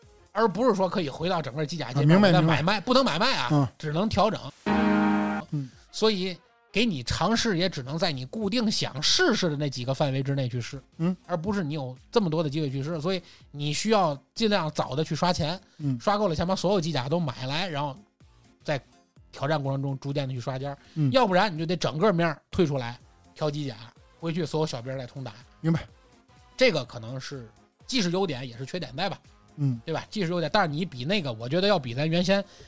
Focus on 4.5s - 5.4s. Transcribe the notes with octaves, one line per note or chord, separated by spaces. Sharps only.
D#2 D#3 G#3 D#4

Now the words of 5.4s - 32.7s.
嗯所以给你尝试，也只能在你固定想试试的那几个范围之内去试，嗯，而不是你有这么多的机会去试。所以你需要尽量早的去刷钱，嗯刷够了钱把所有机甲都买来，然后在挑战过程中逐渐的去刷尖儿，嗯要不然你就得整个面儿退出来挑机甲，回去所有小兵儿再重打。明白。这个可能是既是优点也是缺点在吧，嗯对吧？技术优点，但是你比那个，我觉得要比咱原先